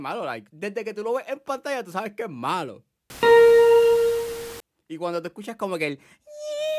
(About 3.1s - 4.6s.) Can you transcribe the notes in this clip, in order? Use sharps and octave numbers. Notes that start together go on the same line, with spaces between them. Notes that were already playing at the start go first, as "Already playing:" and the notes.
A#4